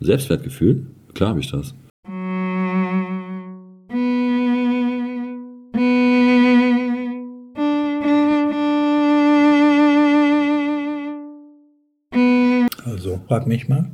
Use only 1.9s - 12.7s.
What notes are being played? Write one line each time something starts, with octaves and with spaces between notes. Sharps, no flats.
F#3
B3
B3
D4
D4
D4
B3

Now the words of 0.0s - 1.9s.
Selbstwertgefühl? Klar habe ich das.